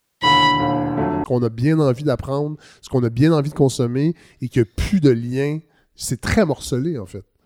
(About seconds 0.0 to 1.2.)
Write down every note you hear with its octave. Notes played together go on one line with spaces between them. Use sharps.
E1 D#2 D3 B5
E1 D#2 D3
F2 D3 F#3 A3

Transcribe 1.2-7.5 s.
qu'on a bien envie d'apprendre, ce qu'on a bien envie de consommer et qu'il n'y a plus de lien. C'est très morcelé, en fait,